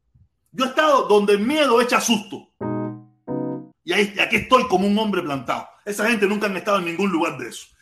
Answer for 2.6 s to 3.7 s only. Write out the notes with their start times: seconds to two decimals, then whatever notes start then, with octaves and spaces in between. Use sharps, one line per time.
2.61 B2 G#3 D#4
3.27 C#3 F#3 B3 D#4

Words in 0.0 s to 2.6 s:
Yo he estado donde el miedo echa susto.